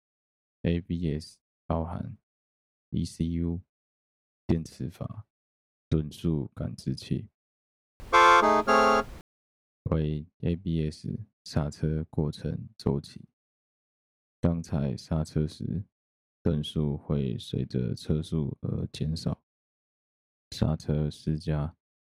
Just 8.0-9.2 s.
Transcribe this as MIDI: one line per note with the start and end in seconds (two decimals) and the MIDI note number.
8.13 8.40 65
8.13 8.40 69
8.13 8.40 72
8.13 8.40 77
8.13 8.40 85
8.13 8.40 86
8.42 8.60 57
8.42 8.60 63
8.42 8.60 68
8.67 9.00 57
8.67 9.00 60
8.67 9.00 68
8.67 9.00 73
8.67 9.00 89